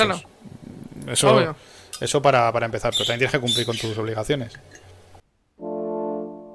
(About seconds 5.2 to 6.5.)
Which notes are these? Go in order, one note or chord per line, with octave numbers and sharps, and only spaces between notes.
F3 A3 D4 F4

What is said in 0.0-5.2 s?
Claro. Eso, Obvio. eso para, para empezar, pero también tienes que cumplir con tus obligaciones.